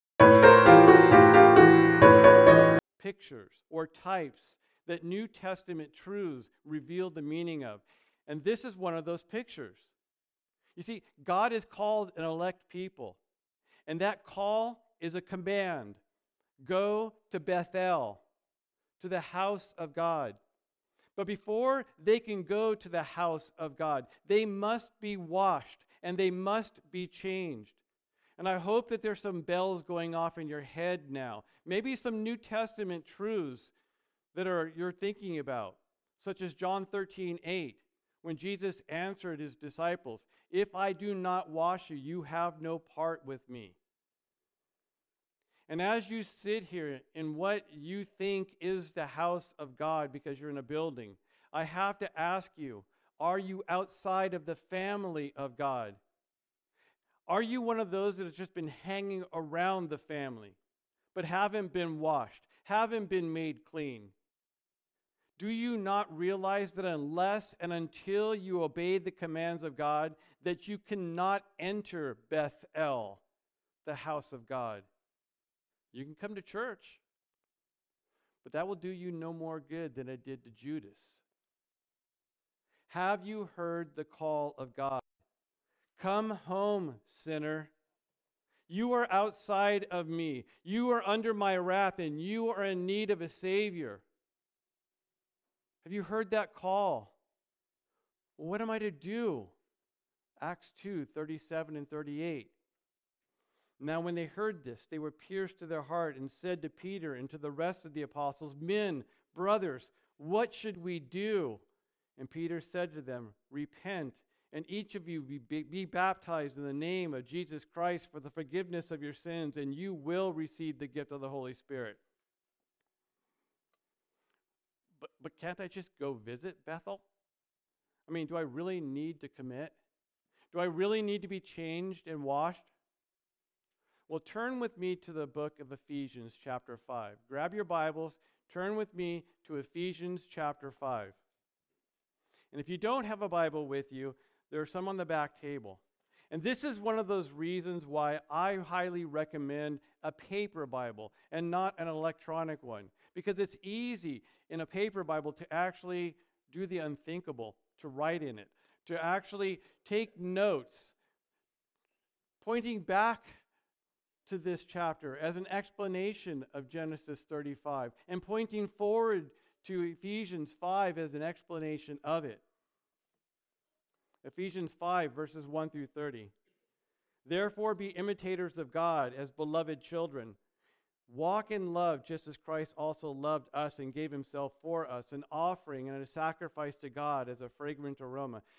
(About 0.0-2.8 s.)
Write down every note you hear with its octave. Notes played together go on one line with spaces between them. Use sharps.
A2 B4 C#5
A#4 C5
E3 F4 G4
F#4
A2 F4 G4
F4 G4
E3 F#4
A2 B4 C#5
B4 C#5
E3 C#5 D#5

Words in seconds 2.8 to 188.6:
pictures or types that New Testament truths reveal the meaning of. And this is one of those pictures. You see, God has called an elect people, and that call is a command go to Bethel, to the house of God. But before they can go to the house of God, they must be washed and they must be changed. And I hope that there's some bells going off in your head now. Maybe some New Testament truths that are you're thinking about, such as John 13, 8, when Jesus answered his disciples, If I do not wash you, you have no part with me. And as you sit here in what you think is the house of God because you're in a building, I have to ask you are you outside of the family of God? Are you one of those that has just been hanging around the family, but haven't been washed, haven't been made clean? Do you not realize that unless and until you obey the commands of God, that you cannot enter Bethel, the house of God? You can come to church, but that will do you no more good than it did to Judas. Have you heard the call of God? Come home, sinner. You are outside of me. You are under my wrath, and you are in need of a Savior. Have you heard that call? What am I to do? Acts 2 37 and 38. Now, when they heard this, they were pierced to their heart and said to Peter and to the rest of the apostles, Men, brothers, what should we do? And Peter said to them, Repent, and each of you be, be, be, baptized in the name of Jesus Christ for the forgiveness of your sins, and you will receive the gift of the Holy Spirit. But, but can't I just go visit Bethel? I mean, do I really need to commit? Do I really need to be changed and washed? Well, turn with me to the book of Ephesians, chapter 5. Grab your Bibles, turn with me to Ephesians, chapter 5. And if you don't have a Bible with you, there are some on the back table. And this is one of those reasons why I highly recommend a paper Bible and not an electronic one. Because it's easy in a paper Bible to actually do the unthinkable, to write in it, to actually take notes, pointing back to this chapter as an explanation of Genesis 35 and pointing forward to Ephesians 5 as an explanation of it. Ephesians 5, verses 1 through 30. Therefore, be imitators of God as beloved children Walk in love just as Christ also loved us and gave himself for us, an offering and a sacrifice to God as a fragrant aroma.